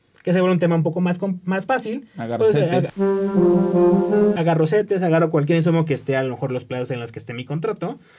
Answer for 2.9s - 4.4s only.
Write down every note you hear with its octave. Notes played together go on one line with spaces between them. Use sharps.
G3
G3
F3
G3
F3
G3
G#3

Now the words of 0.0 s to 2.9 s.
que se vuelve un tema un poco más, más fácil. Agarro pues, setes.